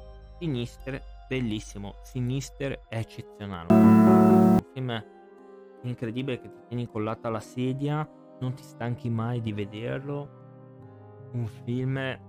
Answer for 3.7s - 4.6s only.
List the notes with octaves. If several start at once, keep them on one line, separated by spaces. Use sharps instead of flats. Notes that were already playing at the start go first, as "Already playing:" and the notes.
Already playing: A2 F#3 E5
A2
F#3
F#3